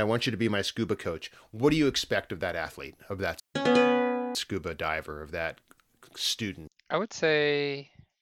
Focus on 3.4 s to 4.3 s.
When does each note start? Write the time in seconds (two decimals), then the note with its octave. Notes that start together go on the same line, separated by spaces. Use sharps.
3.55 C#4
3.65 B3
3.75 B4